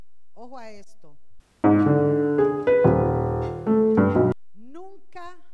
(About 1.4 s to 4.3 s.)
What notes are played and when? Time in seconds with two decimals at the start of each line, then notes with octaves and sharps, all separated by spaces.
1.64 G#2
1.86 D3
2.38 G#4
2.67 B4
2.84 D#1
3.67 A3
3.97 G2
4.15 B1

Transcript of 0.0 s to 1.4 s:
ojo a esto,